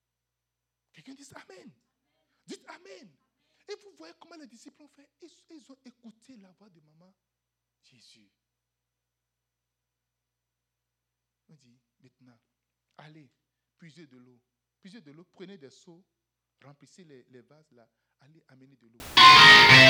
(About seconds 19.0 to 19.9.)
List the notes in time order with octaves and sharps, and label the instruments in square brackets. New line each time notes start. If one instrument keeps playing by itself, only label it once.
[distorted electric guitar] F#4 C6
G#4 A#4
C3 E5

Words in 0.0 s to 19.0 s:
Quelqu'un dit Amen. Dites Amen. Et vous voyez comment les disciples ont fait? ils ont écouté la voix de maman Jésus. On dit, maintenant, allez, puisez de l'eau. Puisez de l'eau, prenez des seaux, remplissez les, vases là, allez amener de l'eau.